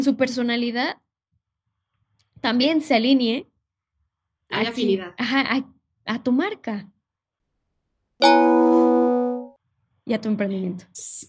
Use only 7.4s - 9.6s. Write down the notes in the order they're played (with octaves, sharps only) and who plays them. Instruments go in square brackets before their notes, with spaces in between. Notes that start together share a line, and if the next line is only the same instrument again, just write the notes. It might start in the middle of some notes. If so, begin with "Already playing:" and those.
[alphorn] B3 [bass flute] E4 [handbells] C#5 G#5 A#5